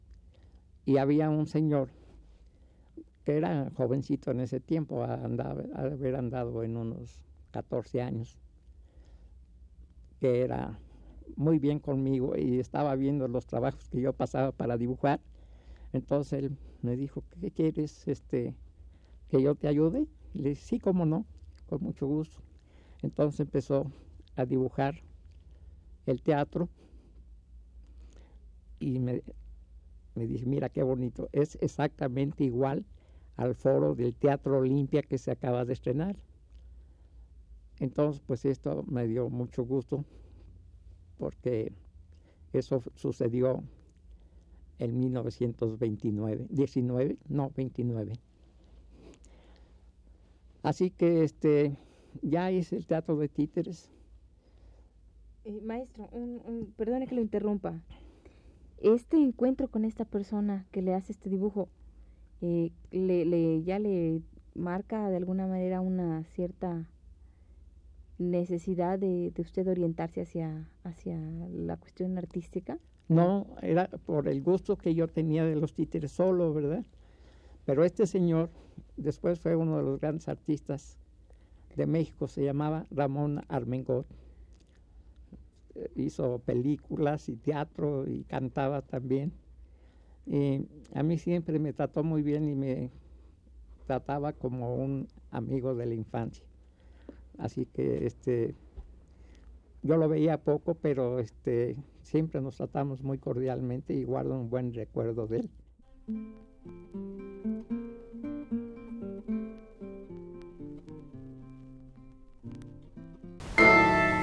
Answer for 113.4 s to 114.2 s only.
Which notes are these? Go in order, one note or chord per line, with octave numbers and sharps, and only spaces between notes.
A2 D#3 F#3 A4 E5 A5 C7